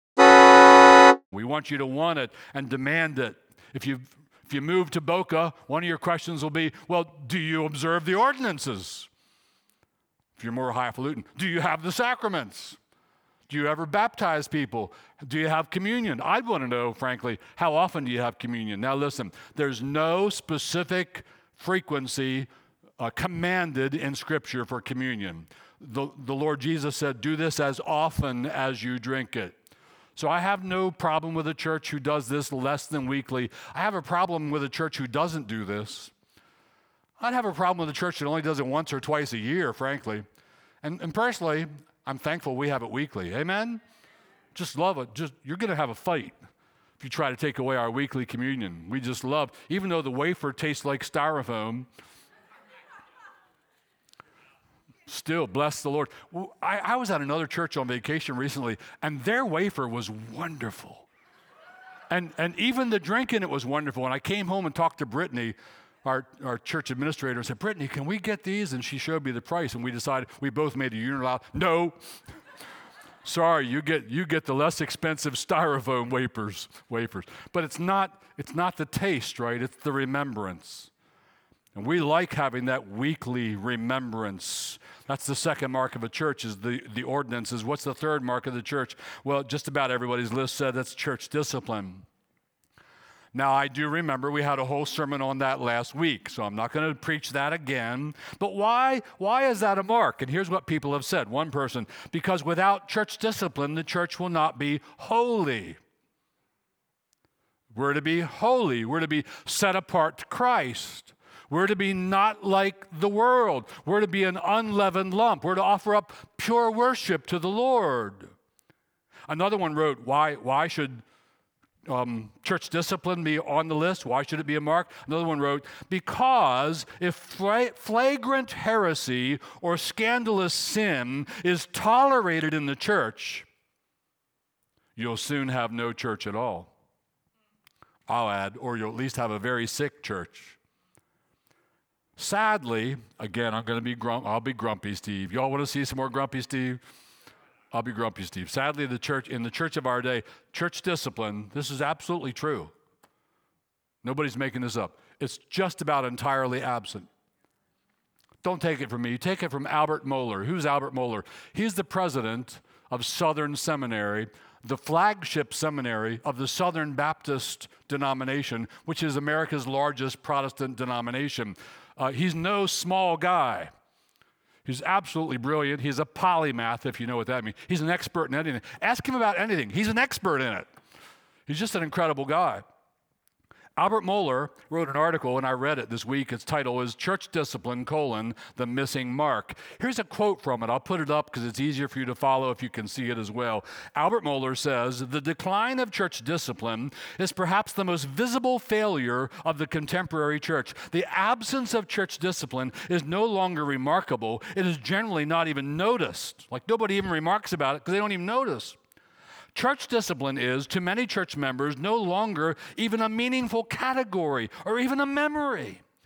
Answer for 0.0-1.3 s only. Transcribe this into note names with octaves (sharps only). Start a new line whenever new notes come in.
C#4 F#4 A4 B4 B5 D#6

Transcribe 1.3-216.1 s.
We want you to want it and demand it. If you if you move to Boca, one of your questions will be, well, do you observe the ordinances? If you're more highfalutin, do you have the sacraments? Do you ever baptize people? Do you have communion? I'd want to know, frankly, how often do you have communion? Now, listen, there's no specific frequency uh, commanded in Scripture for communion. The, the Lord Jesus said, Do this as often as you drink it. So I have no problem with a church who does this less than weekly. I have a problem with a church who doesn't do this. I'd have a problem with a church that only does it once or twice a year, frankly. And, and personally, I'm thankful we have it weekly. Amen? Just love it. Just you're going to have a fight if you try to take away our weekly communion. We just love, even though the wafer tastes like styrofoam, Still, bless the Lord. I, I was at another church on vacation recently, and their wafer was wonderful. And, and even the drink in it was wonderful. And I came home and talked to Brittany, our, our church administrator, and said, Brittany, can we get these? And she showed me the price, and we decided, we both made a unilateral, no. Sorry, you get, you get the less expensive styrofoam wafers, wafers. But it's not, it's not the taste, right? It's the remembrance. And we like having that weekly remembrance that's the second mark of a church is the, the ordinances. What's the third mark of the church? Well, just about everybody's list said that's church discipline. Now, I do remember we had a whole sermon on that last week, so I'm not going to preach that again. But why, why is that a mark? And here's what people have said. One person, because without church discipline, the church will not be holy. We're to be holy, we're to be set apart to Christ. We're to be not like the world. We're to be an unleavened lump. We're to offer up pure worship to the Lord. Another one wrote, Why, why should um, church discipline be on the list? Why should it be a mark? Another one wrote, Because if flagrant heresy or scandalous sin is tolerated in the church, you'll soon have no church at all. I'll add, or you'll at least have a very sick church. Sadly, again, I'm going to be grump. I'll be grumpy, Steve. Y'all want to see some more grumpy, Steve? I'll be grumpy, Steve. Sadly, the church in the church of our day, church discipline. This is absolutely true. Nobody's making this up. It's just about entirely absent. Don't take it from me. Take it from Albert Mohler. Who's Albert Mohler? He's the president of Southern Seminary, the flagship seminary of the Southern Baptist denomination, which is America's largest Protestant denomination. Uh, he's no small guy. He's absolutely brilliant. He's a polymath, if you know what that means. He's an expert in anything. Ask him about anything, he's an expert in it. He's just an incredible guy. Albert Mohler wrote an article, and I read it this week. Its title is Church Discipline, colon, the Missing Mark. Here's a quote from it. I'll put it up because it's easier for you to follow if you can see it as well. Albert Mohler says, The decline of church discipline is perhaps the most visible failure of the contemporary church. The absence of church discipline is no longer remarkable. It is generally not even noticed. Like nobody even remarks about it because they don't even notice. Church discipline is, to many church members, no longer even a meaningful category or even a memory.